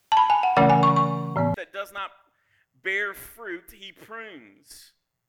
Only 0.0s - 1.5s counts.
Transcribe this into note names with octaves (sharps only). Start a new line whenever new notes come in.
A5
B5
G#5
F#5
C#3 E3 A3 C#4 F#5
G#5
C#6
C#6
A2 E3 B3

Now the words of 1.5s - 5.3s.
that does not bear fruit, he prunes,